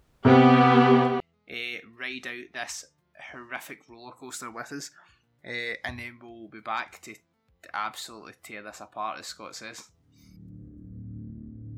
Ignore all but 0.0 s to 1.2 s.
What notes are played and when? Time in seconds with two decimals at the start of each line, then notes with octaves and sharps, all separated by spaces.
0.25 C3 B3 G4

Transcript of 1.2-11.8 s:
uh, ride out this horrific roller coaster with us, uh, and then we'll be back to absolutely tear this apart, as Scott says.